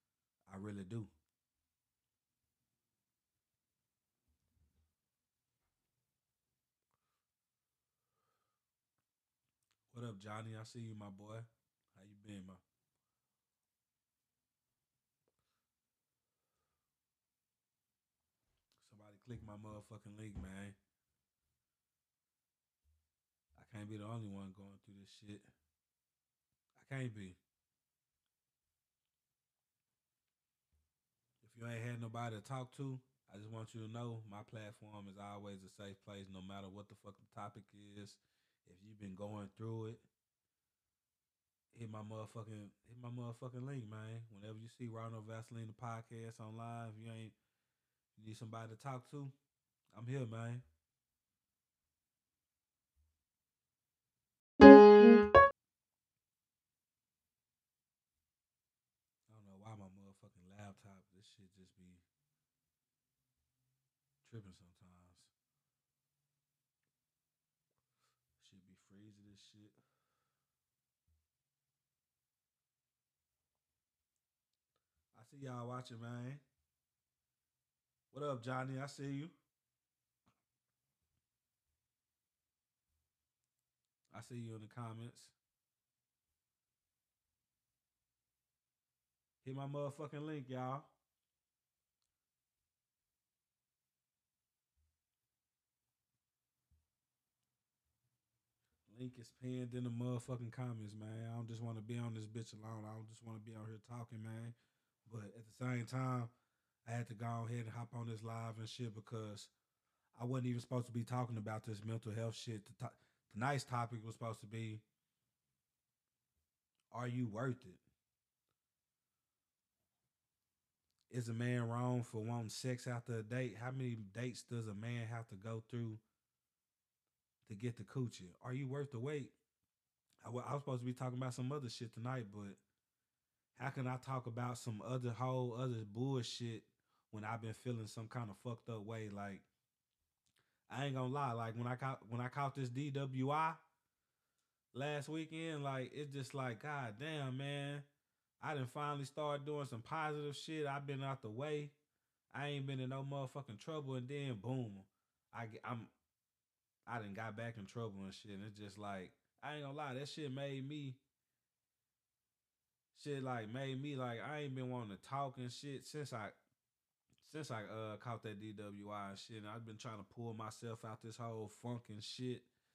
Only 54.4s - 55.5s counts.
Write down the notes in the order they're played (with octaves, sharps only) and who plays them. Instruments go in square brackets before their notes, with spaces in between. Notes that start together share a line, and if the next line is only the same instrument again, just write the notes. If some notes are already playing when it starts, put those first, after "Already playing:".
[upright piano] G#3 G#4 [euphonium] C#4
[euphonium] A#3
[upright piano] C#5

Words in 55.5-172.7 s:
I don't know why my motherfucking laptop, this shit just be tripping sometimes. Should be freezing this shit. I see y'all watching, man. What up, Johnny? I see you. I see you in the comments. Hit my motherfucking link, y'all. Link is pinned in the motherfucking comments, man. I don't just want to be on this bitch alone. I don't just want to be out here talking, man. But at the same time, I had to go ahead and hop on this live and shit because I wasn't even supposed to be talking about this mental health shit. The to- topic was supposed to be Are you worth it? Is a man wrong for wanting sex after a date? How many dates does a man have to go through to get the coochie? Are you worth the wait? I wa- I was supposed to be talking about some other shit tonight, but how can I talk about some other whole other bullshit when I've been feeling some kind of fucked up way? Like, I ain't gonna lie, like when I caught when I caught this DWI last weekend, like it's just like, god damn, man. I done finally started doing some positive shit. I've been out the way. I ain't been in no motherfucking trouble, and then boom, I get- I'm I done got back in trouble and shit. And it's just like I ain't gonna lie, that shit made me shit like made me like I ain't been wanting to talk and shit since I since I uh caught that DWI and shit. And I've been trying to pull myself out this whole funk and shit,